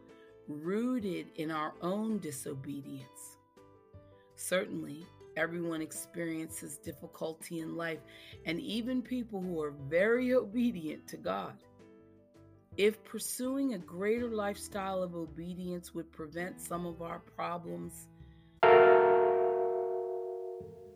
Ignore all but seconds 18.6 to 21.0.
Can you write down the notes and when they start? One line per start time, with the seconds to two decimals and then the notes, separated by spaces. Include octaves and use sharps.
18.63 F#4 A4 A#4 E5 F5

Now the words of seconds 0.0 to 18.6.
rooted in our own disobedience. Certainly, everyone experiences difficulty in life, and even people who are very obedient to God. If pursuing a greater lifestyle of obedience would prevent some of our problems,